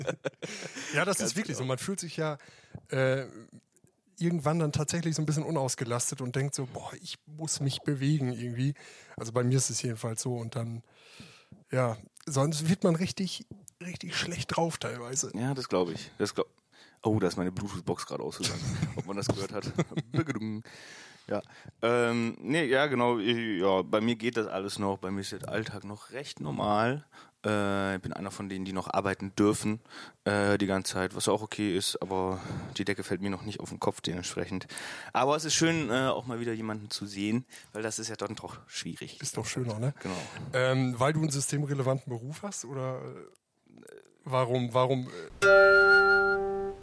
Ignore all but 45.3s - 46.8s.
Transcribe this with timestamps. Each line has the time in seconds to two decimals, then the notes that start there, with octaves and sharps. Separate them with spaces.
45.42 G3 F6